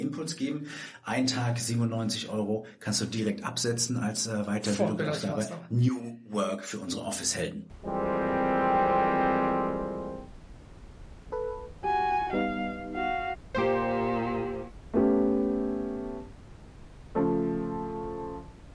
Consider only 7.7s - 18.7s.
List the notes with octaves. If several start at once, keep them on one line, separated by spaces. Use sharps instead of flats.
F2 E3 G3 G#3 A#3 C4
A4 B4
F#4 G4 G#5
G3 B3 D#4 F5
F#4 F5
A#2 G4 C5
A3 B3 C#4 G4
C#3 F3 A3